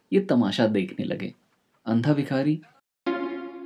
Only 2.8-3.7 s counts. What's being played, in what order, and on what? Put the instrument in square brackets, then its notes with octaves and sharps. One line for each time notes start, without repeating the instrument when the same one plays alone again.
[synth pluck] C#4 F4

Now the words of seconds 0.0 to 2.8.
ये तमाशा देखने लगे। अंधा भिखारी